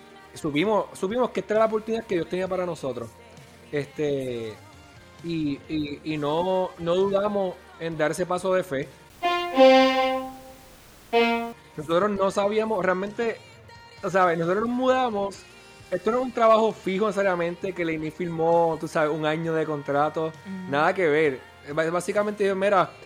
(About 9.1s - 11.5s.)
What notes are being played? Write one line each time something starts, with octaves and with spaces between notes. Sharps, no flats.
F4
C4
A#3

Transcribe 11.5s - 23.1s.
Nosotros no sabíamos realmente, sea, nosotros nos mudamos. Esto no es un trabajo fijo necesariamente que Leini firmó, tú sabes, un año de contrato. Nada que ver. Básicamente, mira,